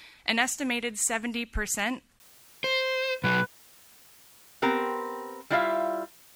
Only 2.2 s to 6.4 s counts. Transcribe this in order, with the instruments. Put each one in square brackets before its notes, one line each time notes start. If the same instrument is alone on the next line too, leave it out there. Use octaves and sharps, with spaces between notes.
[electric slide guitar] C5
[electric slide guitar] B2 F#3 [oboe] B4
[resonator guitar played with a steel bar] B3 C4 G4 A#4
G3 E4 F4 D5 E5 F5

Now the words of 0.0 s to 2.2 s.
an estimated 70%